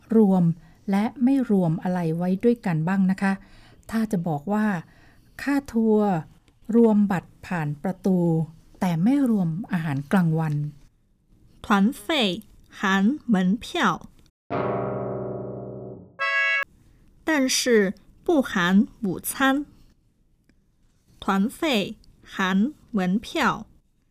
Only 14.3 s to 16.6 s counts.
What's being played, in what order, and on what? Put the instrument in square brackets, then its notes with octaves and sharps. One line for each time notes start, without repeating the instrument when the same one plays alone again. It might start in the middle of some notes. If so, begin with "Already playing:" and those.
[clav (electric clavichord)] B1 G2 C#3
[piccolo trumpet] C#5 [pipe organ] E5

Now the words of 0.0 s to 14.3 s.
รวมและไม่รวมอะไรไว้ด้วยกันบ้างนะคะถ้าจะบอกว่าค่าทัวร์รวมบัตรผ่านประตูแต่ไม่รวมอาหารกลางวัน团费含门票，